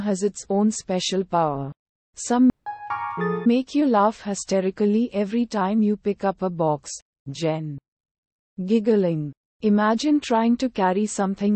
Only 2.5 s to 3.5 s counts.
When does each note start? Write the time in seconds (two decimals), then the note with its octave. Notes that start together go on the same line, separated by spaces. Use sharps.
2.66 G#5
2.90 G#5 A#5 C#6 D6 F6
3.17 F3 G#4 A4 D#6 A6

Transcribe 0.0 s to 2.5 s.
has its own special power. Some